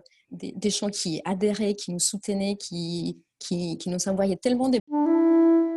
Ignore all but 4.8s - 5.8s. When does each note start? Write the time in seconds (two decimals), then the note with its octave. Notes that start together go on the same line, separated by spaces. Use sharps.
4.90 D4
5.06 E4